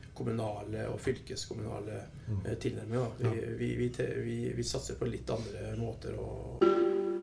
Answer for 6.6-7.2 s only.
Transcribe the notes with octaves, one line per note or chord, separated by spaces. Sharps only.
G3 F4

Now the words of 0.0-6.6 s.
kommunale og fylkeskommunale mm. tilnærminga. Vi, vi, vi, vi, vi satser på litt andre måter å,